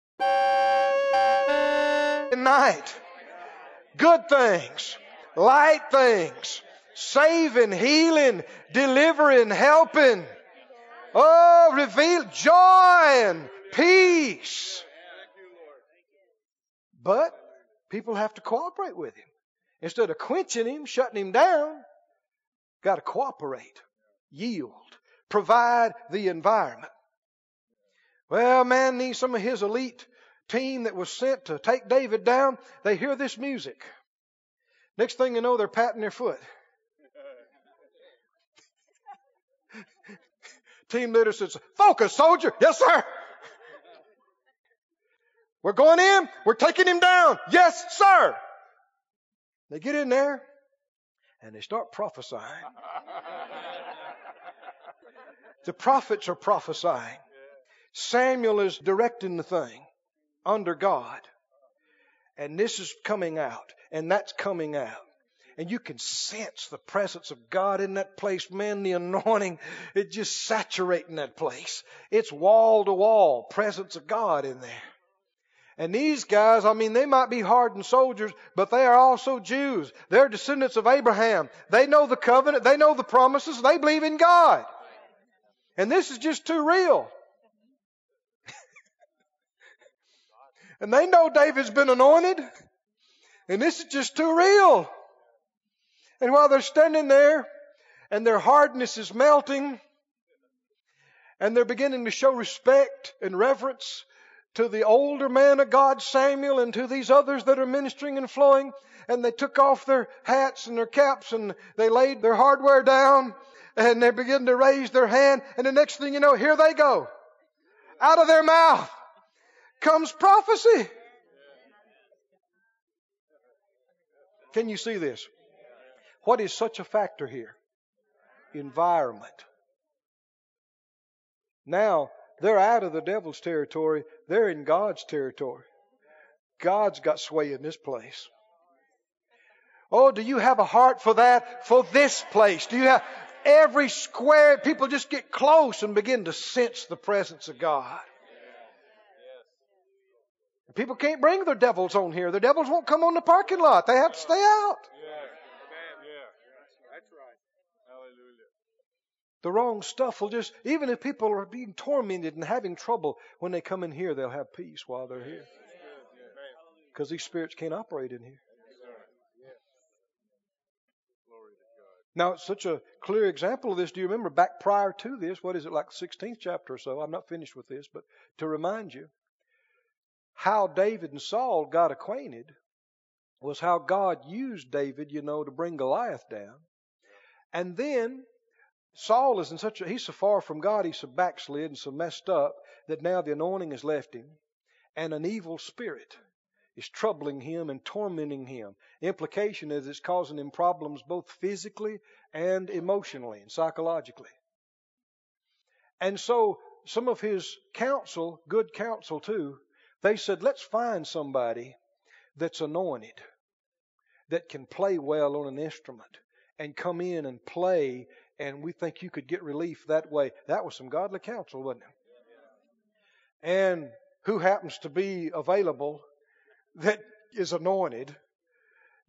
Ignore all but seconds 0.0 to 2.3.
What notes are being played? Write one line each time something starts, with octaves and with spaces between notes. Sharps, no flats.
C#5 G5
G5
D4